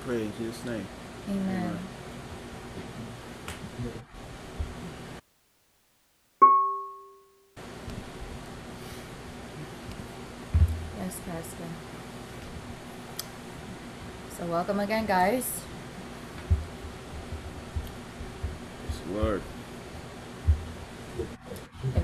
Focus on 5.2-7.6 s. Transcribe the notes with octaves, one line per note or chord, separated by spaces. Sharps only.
G4